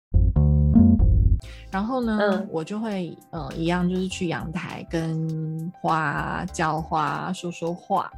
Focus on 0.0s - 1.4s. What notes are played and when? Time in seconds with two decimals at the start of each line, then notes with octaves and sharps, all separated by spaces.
0.14 G#1 F2
0.36 D2
0.75 F2 G#3 A#3
0.99 D1 G#1 F2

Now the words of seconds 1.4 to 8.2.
然后呢，我就会呃一样就是去阳台跟花浇花说说话。